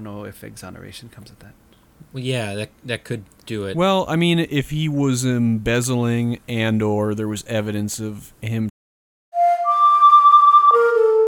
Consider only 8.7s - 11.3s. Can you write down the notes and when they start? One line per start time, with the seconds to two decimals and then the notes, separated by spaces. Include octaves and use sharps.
9.34 F5
9.66 D6
10.73 A#4
10.94 A4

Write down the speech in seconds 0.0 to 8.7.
know if exoneration comes with that. Well, yeah, that that could do it. Well, I mean, if he was embezzling and or there was evidence of him